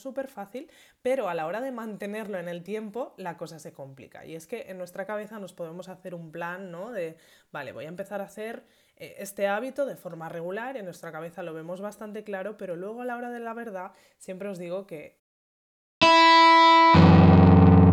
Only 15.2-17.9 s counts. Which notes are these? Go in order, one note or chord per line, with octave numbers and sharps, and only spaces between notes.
E4
F#2 E3